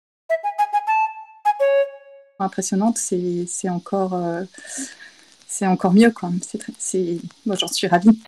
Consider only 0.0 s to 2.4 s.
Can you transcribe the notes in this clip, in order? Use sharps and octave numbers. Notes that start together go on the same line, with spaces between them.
E5
G#5
G#5
G#5
A5
G#5
C#5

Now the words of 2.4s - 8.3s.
impressionnantes, c'est encore, euh, encore mieux. Quoi. moi, j'en suis ravie.